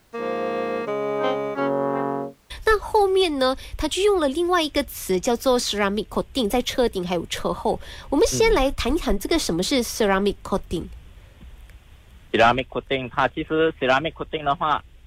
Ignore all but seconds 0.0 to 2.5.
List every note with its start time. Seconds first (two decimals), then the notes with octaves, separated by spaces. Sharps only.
0.14 G#2 F3 A#3
0.85 C#3 G#3
1.20 C4 D#4
1.55 C#3 F#3 A#3 C#4
1.90 C4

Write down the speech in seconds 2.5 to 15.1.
那后面呢，他就用了另外一个词叫做 ceramic coating，在车顶还有车后。我们先来谈一谈这个什么是 ceramic coating。ceramic coating 它其实 ceramic coating 的话，